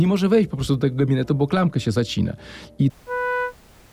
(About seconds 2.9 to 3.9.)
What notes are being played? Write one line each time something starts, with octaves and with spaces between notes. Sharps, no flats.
B4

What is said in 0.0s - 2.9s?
nie może wejść po prostu do tego gabinetu, bo klamka się zacina. I